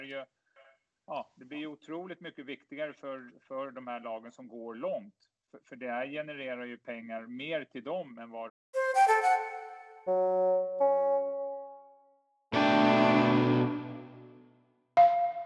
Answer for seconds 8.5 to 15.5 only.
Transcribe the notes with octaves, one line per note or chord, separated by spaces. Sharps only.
C5
G5
A4
F#5
F#3
C#4
B2 A3 D4 A4 G5
F5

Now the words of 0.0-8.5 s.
det ju ja, det blir otroligt mycket viktigare för, för de här lagen som går långt. För, för det här genererar ju pengar mer till dem än vad